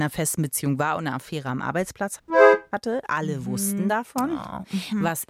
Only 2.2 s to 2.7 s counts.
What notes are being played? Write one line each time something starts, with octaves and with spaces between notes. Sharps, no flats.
E4 G#4 C5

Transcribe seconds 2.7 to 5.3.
hatte. Alle Mhm. wussten davon, was